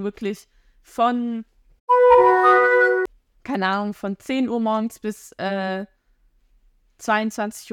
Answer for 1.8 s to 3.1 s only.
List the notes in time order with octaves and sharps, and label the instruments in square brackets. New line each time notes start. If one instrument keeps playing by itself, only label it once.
[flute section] B4 B5
A#5
F#4
B5
B4 D#6
F#6
F#4
F#6